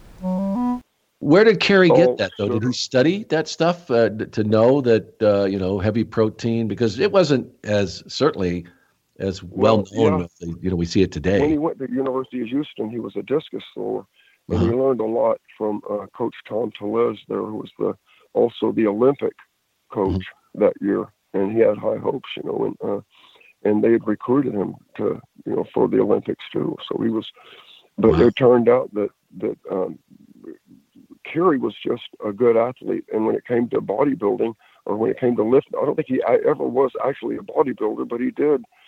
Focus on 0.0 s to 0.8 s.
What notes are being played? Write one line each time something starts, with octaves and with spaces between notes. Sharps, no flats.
F#3
G3
B3